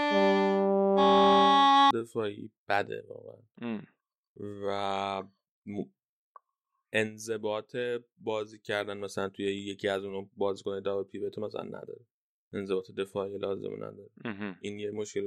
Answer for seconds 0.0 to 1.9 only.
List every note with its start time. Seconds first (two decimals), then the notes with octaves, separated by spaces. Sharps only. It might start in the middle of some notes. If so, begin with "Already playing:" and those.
Already playing: D4
0.13 G3
0.97 C#4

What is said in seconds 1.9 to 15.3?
دفاعی بده واقعا. و انضباط بازی کردن مثلا توی یکی از اون بازیکن داور پیوت مثلا نداره. انضباط دفاعی لازم نداره. این یه مشکل